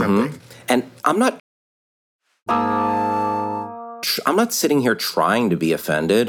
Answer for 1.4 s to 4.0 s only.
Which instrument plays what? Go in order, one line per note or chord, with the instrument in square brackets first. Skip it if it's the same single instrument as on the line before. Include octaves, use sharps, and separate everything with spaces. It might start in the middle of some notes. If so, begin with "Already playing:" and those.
[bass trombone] G#2 [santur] A#3 D#6 E6 [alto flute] A5